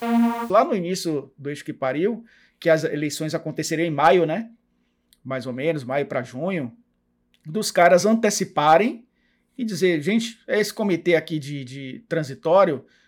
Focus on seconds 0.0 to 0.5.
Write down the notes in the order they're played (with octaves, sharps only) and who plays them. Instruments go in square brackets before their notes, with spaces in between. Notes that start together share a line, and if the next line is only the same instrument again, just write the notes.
[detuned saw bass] A#3